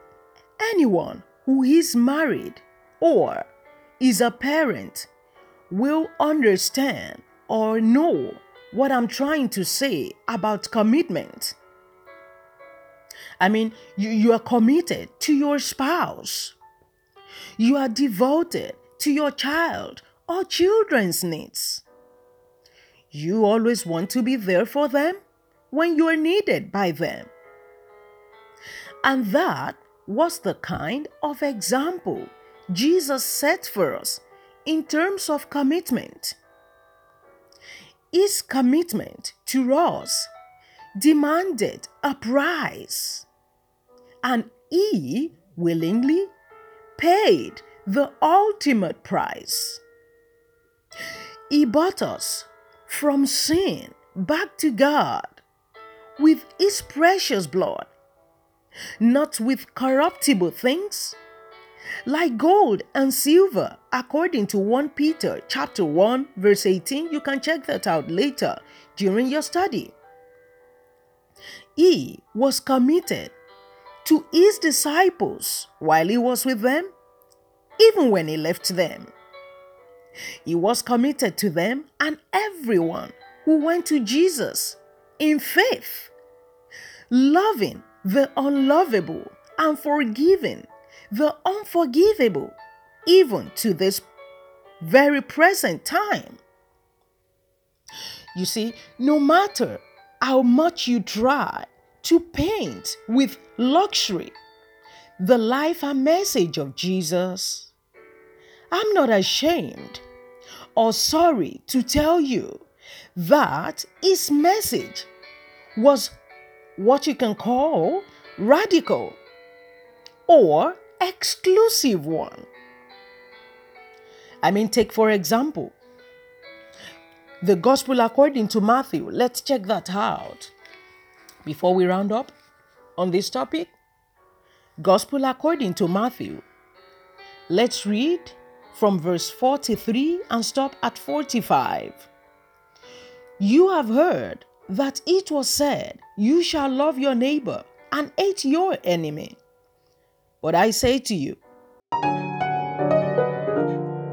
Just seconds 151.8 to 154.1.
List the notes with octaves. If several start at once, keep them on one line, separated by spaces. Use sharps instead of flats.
A#5
D3 F#3 G#5
F#5
D3 F#3 D5
D#5
D5
B4
G#4
D3 F3 A#4